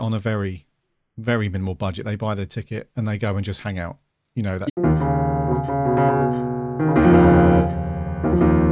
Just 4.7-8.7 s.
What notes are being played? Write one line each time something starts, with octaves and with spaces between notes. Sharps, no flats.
F3
D#2 D#3
C#3
B2
C#3
C#3
B2
C#3
C#3
B2
D#3
C#3
D#2 D#3
F2 F3
D#2 D#3
C#3
D#2 D#3
F2 F3
D#2 D#3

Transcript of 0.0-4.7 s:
on a very very minimal budget. They buy their ticket and they go and just hang out. You know, that's